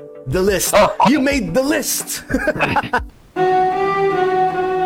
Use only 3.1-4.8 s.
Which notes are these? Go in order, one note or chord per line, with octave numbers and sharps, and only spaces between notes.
F#4
G4
F#4
F#4